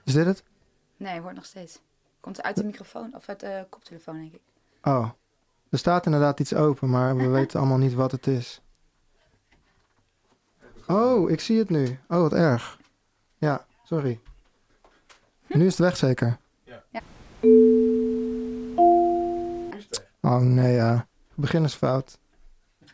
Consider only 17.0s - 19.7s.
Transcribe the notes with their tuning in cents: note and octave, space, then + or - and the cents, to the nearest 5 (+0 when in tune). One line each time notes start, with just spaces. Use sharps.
B3 +0 A4 +0
F4 -25 F5 +0